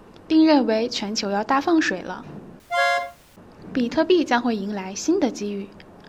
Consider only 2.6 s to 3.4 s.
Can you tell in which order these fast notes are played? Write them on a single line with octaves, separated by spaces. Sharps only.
F5 C6 C#5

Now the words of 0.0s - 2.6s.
并认为全球要大放水了，